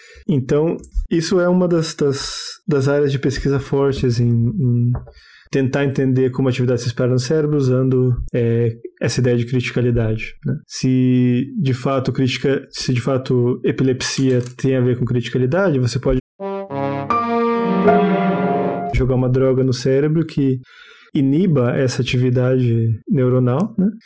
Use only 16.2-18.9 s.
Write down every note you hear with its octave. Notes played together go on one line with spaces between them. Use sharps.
G3
G#2 C#3
A#3 D6
E3 F#3 G3
G#4 F5
F2 A#2 C#3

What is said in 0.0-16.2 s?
então, isso é uma das, das, das, áreas de pesquisa fortes em, em tentar entender como a atividade se espera no cérebro usando é, essa ideia de criticalidade. Né? Se de fato crítica, se de fato epilepsia tem a ver com criticalidade, você pode